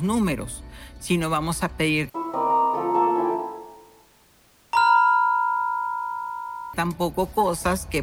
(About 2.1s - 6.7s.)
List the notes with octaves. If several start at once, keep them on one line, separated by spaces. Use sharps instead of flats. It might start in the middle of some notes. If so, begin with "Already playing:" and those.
E4 C#6 E6
C4 A#4 D5 D#5
A#5
F3 A3 A4 D6
A#3 A4 A5 C#6
C#4 E4 E5 G5
A#5 B5 F6